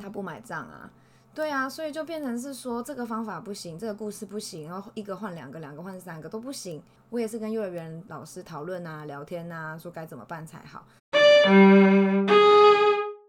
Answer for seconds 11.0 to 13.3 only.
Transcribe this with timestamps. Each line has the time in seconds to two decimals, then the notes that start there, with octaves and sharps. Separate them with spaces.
11.14 D5
11.47 G3
12.28 G#4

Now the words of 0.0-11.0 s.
他不买账啊。对啊，所以就变成是说这个方法不行，这个故事不行，然后一个换两个，两个换三个都不行。我也是跟幼儿园老师讨论啊、聊天啊，说该怎么办才好。